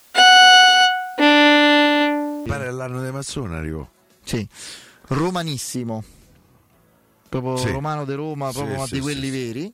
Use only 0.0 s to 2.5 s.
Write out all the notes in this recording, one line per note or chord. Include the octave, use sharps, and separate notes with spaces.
F#5
D4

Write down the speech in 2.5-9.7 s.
pare l'anno di Mazzone arrivò. Sì, romanissimo. Proprio Sì. romano di Roma, Sì, proprio ma sì, di sì, quelli sì. veri.